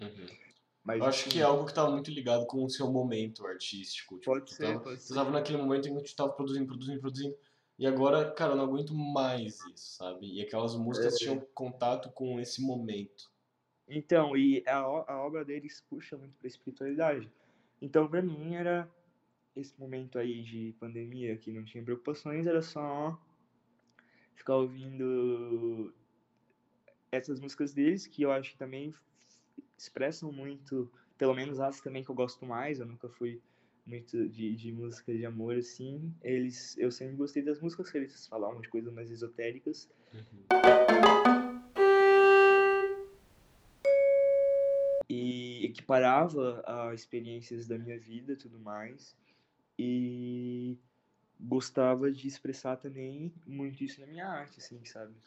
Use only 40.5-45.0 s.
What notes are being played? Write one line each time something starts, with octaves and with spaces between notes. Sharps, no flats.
F#4
F#4 B4 D#5
A3 F4
G#4 B5
B3
G4
C#5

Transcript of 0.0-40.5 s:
Uhum. Mas, eu acho que é algo que estava muito ligado com o seu momento artístico. Tipo, pode ser, tava, pode ser. Você estava naquele momento em que você estava produzindo, produzindo, produzindo. E agora, cara, eu não aguento mais isso, sabe? E aquelas músicas é. tinham contato com esse momento. Então, e a, a obra deles puxa muito para a espiritualidade. Então, para mim, era esse momento aí de pandemia que não tinha preocupações, era só ficar ouvindo essas músicas deles, que eu acho que também expressam muito, pelo menos as também que eu gosto mais, eu nunca fui muito de, de música de amor, assim. Eles, eu sempre gostei das músicas que eles falavam de coisas mais esotéricas Uhum.